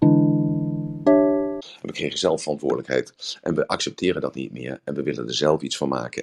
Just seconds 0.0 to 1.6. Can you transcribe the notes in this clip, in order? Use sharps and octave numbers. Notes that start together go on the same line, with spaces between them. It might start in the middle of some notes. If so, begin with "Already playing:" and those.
D3 E3 G#3 D4 E4
D4 G4 C#5 E5